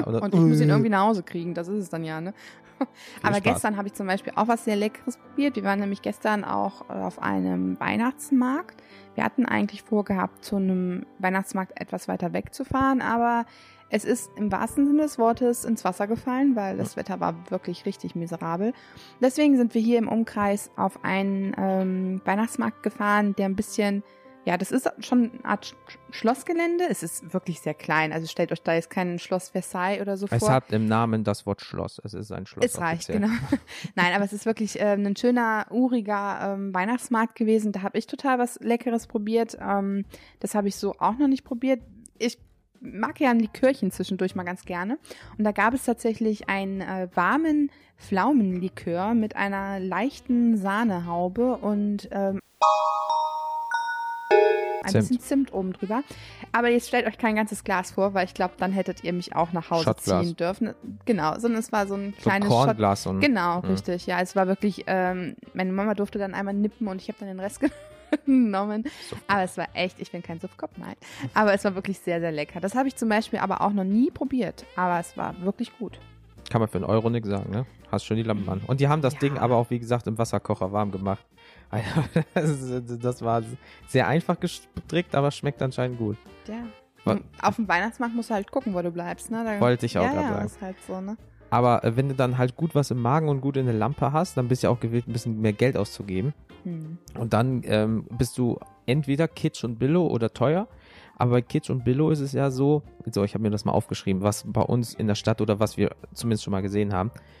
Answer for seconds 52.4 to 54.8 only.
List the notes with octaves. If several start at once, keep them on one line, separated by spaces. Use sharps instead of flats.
D#5 G#5 A#5 B5 C#6 D#6
A#5
A#5 F#6
F#4 G#4 A4 D#5 G#5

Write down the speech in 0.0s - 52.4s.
Oder, Und ich muss ihn irgendwie nach Hause kriegen, das ist es dann ja, ne? Aber Spaß. gestern habe ich zum Beispiel auch was sehr Leckeres probiert. Wir waren nämlich gestern auch äh, auf einem Weihnachtsmarkt. Wir hatten eigentlich vorgehabt, zu einem Weihnachtsmarkt etwas weiter wegzufahren, aber es ist im wahrsten Sinne des Wortes ins Wasser gefallen, weil das Wetter war wirklich richtig miserabel. Deswegen sind wir hier im Umkreis auf einen ähm, Weihnachtsmarkt gefahren, der ein bisschen ja, das ist schon eine Art Sch- Schlossgelände. Es ist wirklich sehr klein. Also stellt euch da jetzt kein Schloss Versailles oder so Es vor. hat im Namen das Wort Schloss. Es ist ein Schloss. Es reicht, offiziell. genau. Nein, aber es ist wirklich ähm, ein schöner, uriger ähm, Weihnachtsmarkt gewesen. Da habe ich total was Leckeres probiert. Ähm, das habe ich so auch noch nicht probiert. Ich mag ja ein Likörchen zwischendurch mal ganz gerne. Und da gab es tatsächlich einen äh, warmen Pflaumenlikör mit einer leichten Sahnehaube und ähm,